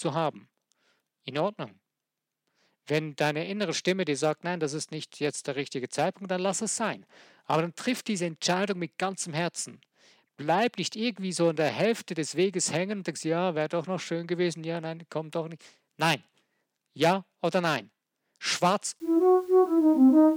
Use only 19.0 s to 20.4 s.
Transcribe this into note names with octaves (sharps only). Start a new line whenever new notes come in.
E4
F#4
F#4
E4
D#4
C4
D#4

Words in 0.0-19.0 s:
zu haben, in Ordnung. Wenn deine innere Stimme dir sagt, nein, das ist nicht jetzt der richtige Zeitpunkt, dann lass es sein. Aber dann triff diese Entscheidung mit ganzem Herzen. Bleib nicht irgendwie so in der Hälfte des Weges hängen und denkst, ja, wäre doch noch schön gewesen, ja, nein, kommt doch nicht. Nein. Ja oder nein. Schwarz